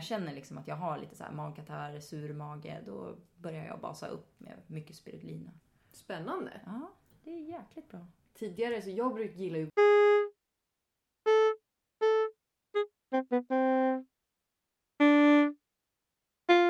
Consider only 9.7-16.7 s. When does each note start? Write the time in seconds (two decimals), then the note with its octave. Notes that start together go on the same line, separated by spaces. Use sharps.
9.78 G#4
11.27 A4
12.02 A4
12.75 G#4
13.13 C4
13.32 B3
13.51 C4
15.00 D4
16.49 F4